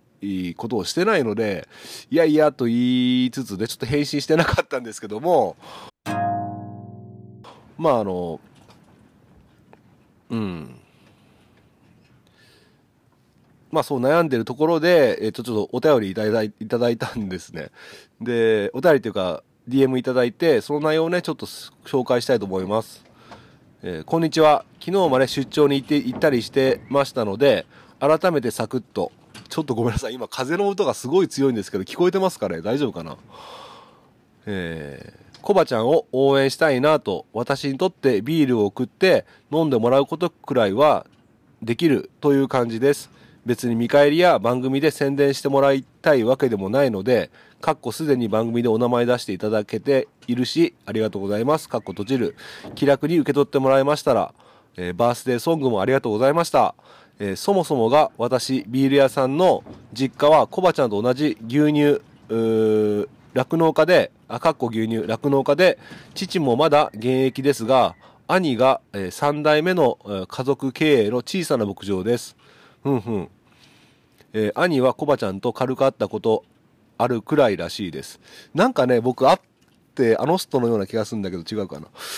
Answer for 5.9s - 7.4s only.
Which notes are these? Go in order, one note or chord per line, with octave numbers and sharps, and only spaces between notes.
G#2 B2 F#3 F4 G#4 G#5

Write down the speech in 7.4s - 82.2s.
まああの、うん。まあそう悩んでるところで、えっと、ちょっとお便りいただいいただいたんですね。で、お便りというか、DM いただいて、その内容をね、ちょっと紹介したいと思います。えーこんにちは。昨日まで出張に行って、行ったりしてましたので、改めてサクッと。ちょっとごめんなさい。今、風の音がすごい強いんですけど、聞こえてますかね？大丈夫かな？えーコバちゃんを応援したいなと、私にとってビールを送って飲んでもらうことくらいはできるという感じです。別に見返りや番組で宣伝してもらいたいわけでもないので、かっこすでに番組でお名前出していただけているし、ありがとうございます。かっこ閉じる。気楽に受け取ってもらいましたら、えーバースデーソングもありがとうございました。えーそもそもが私、ビール屋さんの実家はコバちゃんと同じ牛乳、酪農家で、あ、かっこ牛乳、酪農家で、父もまだ現役ですが、兄が、えー三代目の、えー家族経営の小さな牧場です。ふんふん。えー兄はコバちゃんと軽く会ったことあるくらいらしいです。なんかね、僕会ってあの人のような気がするんだけど違うかな。